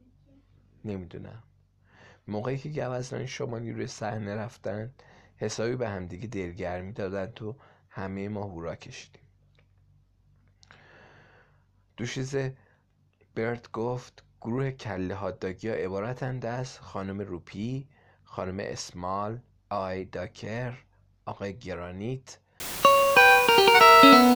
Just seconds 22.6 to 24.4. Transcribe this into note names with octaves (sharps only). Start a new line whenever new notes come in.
C#5
B4 G5
A#4
G4
A#4
F#5
A#4 E5
C#4
B3